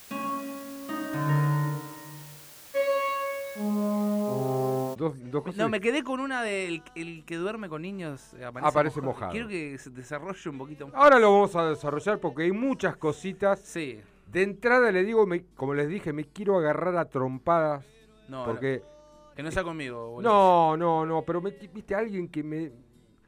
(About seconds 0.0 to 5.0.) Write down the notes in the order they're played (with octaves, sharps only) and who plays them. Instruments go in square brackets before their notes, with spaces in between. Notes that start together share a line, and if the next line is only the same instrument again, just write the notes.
[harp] C#4
D#4
D3
A#4
[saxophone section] C#5
[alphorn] G#3
C3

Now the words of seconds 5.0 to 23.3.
dos, en dos cosas. No, me quedé con una del el que duerme con niños eh, aparece, Aparece mojado. Quiero que se desarrolle un poquito más. Ahora lo vamos a desarrollar porque hay muchas cositas. Sí. De entrada le digo, me- como les dije, me quiero agarrar a trompadas. No, porque... no, que no sea conmigo, Volati. No, no, no, pero me, viste alguien que me...